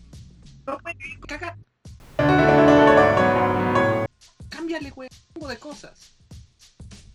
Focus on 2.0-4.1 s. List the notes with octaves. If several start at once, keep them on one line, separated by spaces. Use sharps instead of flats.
D2 D4
F#4
D3 A3 E4
D4
D2 E4
D4
D3 A3 A4
C#5
G#2 D5
F#3 B3 C#5
G#2
F#3 B3
A2 C#5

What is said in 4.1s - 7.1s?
Cámbiale, güey, un de cosas.